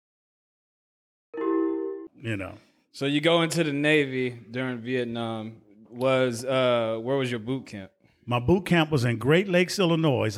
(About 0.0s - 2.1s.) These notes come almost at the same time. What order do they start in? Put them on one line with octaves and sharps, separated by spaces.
A#4 E4 G4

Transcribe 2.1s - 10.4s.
You know, So you go into the Navy during Vietnam. Was uh where was your boot camp? My boot camp was in Great Lakes, Illinois.